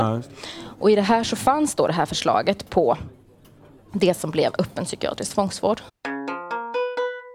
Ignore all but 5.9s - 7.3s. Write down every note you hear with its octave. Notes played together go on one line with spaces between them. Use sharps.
C#3
F3
A#3
B4
B4